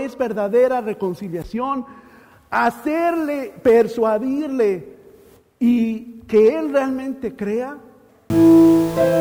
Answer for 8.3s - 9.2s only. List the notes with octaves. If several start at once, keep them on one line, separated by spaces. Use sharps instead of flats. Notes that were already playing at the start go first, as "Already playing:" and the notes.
Already playing: A2 E3
E3 C5 E5